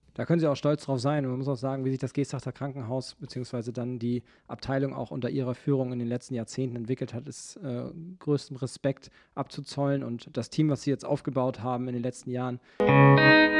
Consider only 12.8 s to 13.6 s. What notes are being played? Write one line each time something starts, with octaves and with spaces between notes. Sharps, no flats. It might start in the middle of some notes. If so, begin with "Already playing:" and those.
Already playing: G#3 B3
C#3
D#4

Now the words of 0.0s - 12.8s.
Da können Sie auch stolz drauf sein. Und man muss auch sagen, wie sich das Geestachter Krankenhaus beziehungsweise dann die Abteilung auch unter Ihrer Führung in den letzten Jahrzehnten entwickelt hat, ist äh, größtem Respekt abzuzollen. Und das Team, was Sie jetzt aufgebaut haben in den letzten Jahren,